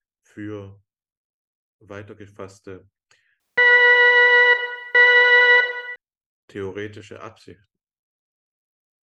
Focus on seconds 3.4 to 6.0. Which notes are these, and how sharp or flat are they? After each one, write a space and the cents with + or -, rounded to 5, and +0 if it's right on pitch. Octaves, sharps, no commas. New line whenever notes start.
B4 -20
B4 -15